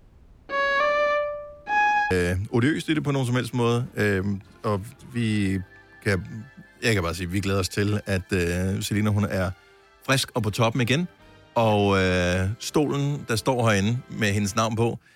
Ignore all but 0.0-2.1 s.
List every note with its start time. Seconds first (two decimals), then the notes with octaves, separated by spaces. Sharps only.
0.51 C#5
0.80 D5
1.68 G#5